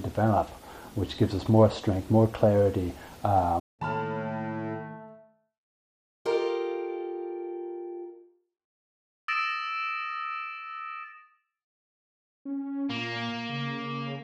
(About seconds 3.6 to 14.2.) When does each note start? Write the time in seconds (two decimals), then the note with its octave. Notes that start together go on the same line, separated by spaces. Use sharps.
3.81 A2 D#3 A3 A#3 A5 B5 F6
6.25 F4 G4 A4 A#4 D#5 F5
9.28 D#6 E6 A6 A#6 D7 E7
12.45 C#4
12.89 A#2 A#3
13.49 C#3